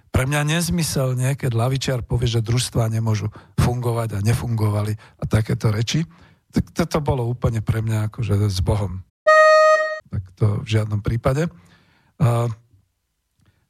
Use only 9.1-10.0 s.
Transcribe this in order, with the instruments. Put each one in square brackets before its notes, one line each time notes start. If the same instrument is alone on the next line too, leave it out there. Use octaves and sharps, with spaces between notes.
[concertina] D#5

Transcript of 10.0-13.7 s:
Tak to v žiadnom prípade.